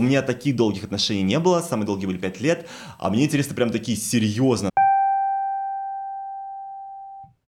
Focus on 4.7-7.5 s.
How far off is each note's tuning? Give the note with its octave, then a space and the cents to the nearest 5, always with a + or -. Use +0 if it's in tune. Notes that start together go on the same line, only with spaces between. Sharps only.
G5 +0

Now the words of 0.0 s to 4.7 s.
у меня таких долгих отношений не было, самые долгие были 5 лет, а мне интересно прям такие серьезно